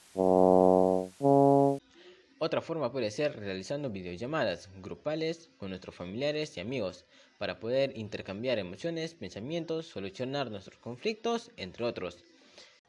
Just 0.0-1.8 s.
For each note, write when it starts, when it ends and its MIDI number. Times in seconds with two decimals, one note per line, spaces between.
0.18 1.03 42
1.23 1.73 49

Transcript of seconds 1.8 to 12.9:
Otra forma puede ser realizando videollamadas grupales con nuestros familiares y amigos para poder intercambiar emociones, pensamientos, solucionar nuestros conflictos, entre otros.